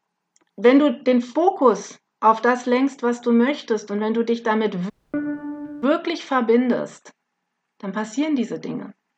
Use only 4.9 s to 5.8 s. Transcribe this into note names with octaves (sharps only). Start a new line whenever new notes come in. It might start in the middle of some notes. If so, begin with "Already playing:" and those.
D4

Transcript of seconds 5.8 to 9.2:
wirklich verbindest, dann passieren diese Dinge.